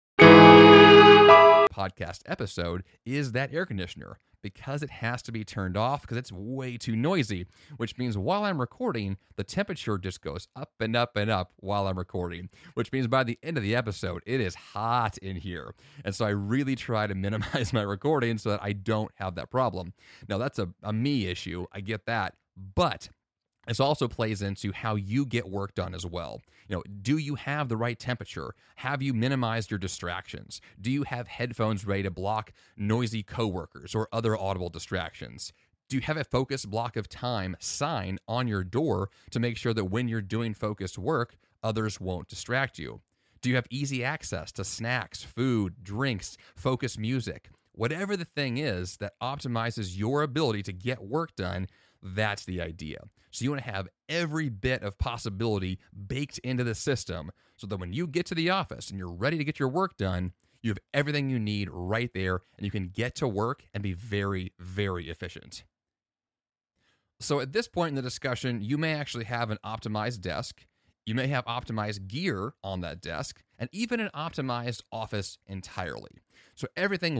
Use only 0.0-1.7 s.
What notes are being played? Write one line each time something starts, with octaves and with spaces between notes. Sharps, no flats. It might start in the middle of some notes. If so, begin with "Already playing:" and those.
G#2 E3 G#4 C#7
E5 B5 D6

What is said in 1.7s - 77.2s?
podcast episode is that air conditioner because it has to be turned off because it's way too noisy, which means while I'm recording, the temperature just goes up and up and up while I'm recording, which means by the end of the episode, it is hot in here. And so I really try to minimize my recording so that I don't have that problem. Now, that's a, a me issue. I get that. But this also plays into how you get work done as well. You know, do you have the right temperature? Have you minimized your distractions? Do you have headphones ready to block noisy coworkers or other audible distractions? Do you have a focus block of time sign on your door to make sure that when you're doing focused work, others won't distract you? Do you have easy access to snacks, food, drinks, focused music? Whatever the thing is that optimizes your ability to get work done, that's the idea. So you want to have every bit of possibility baked into the system so that when you get to the office and you're ready to get your work done, you have everything you need right there and you can get to work and be very, very efficient. So at this point in the discussion, you may actually have an optimized desk. You may have optimized gear on that desk and even an optimized office entirely. So everything